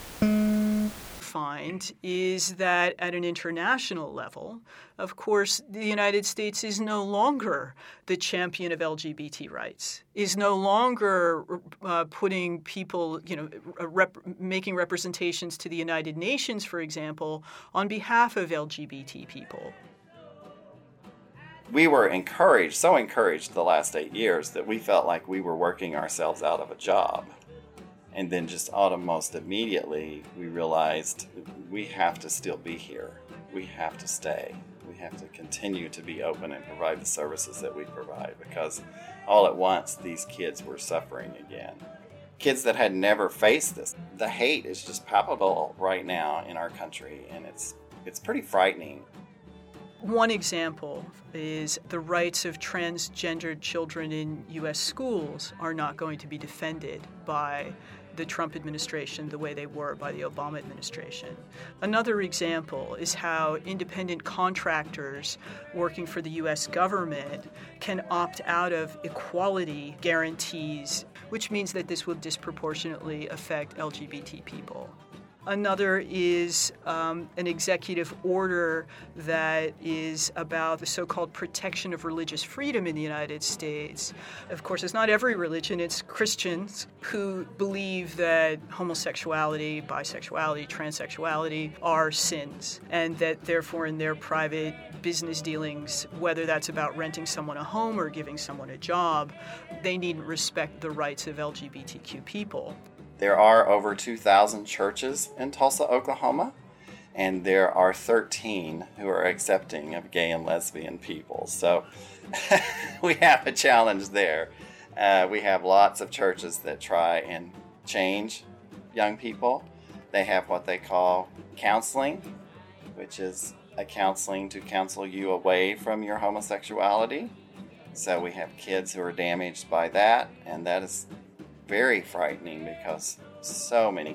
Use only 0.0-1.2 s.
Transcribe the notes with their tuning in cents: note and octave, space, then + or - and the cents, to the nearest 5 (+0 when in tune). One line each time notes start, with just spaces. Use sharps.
G#3 +35